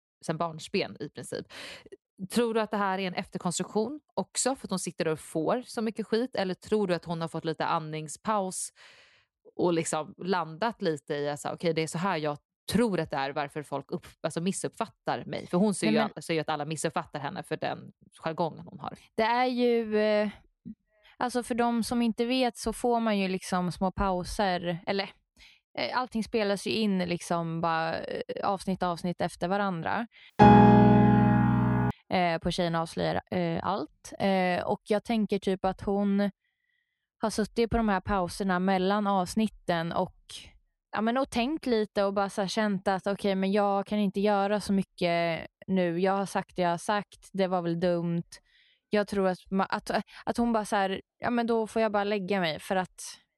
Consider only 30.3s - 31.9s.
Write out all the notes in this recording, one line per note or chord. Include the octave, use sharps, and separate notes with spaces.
B1 B2 G#3 G#5